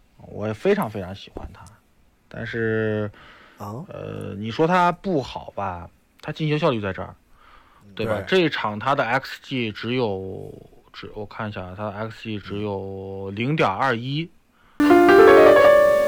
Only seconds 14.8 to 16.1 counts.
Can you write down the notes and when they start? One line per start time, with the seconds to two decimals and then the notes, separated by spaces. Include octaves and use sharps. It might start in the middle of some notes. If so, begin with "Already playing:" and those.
Already playing: D4
14.90 F4
15.09 G4
15.18 A4
15.27 C#5
15.37 D#5
15.46 D5
15.56 C#5
15.64 D5